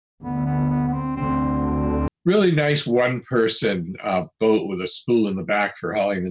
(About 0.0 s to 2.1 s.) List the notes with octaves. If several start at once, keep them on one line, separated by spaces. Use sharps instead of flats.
D2 D3 B3
B3
B3
B3
C4
D2 D3 C4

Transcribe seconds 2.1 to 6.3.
really nice one person uh, boat with a spool in the back for hauling the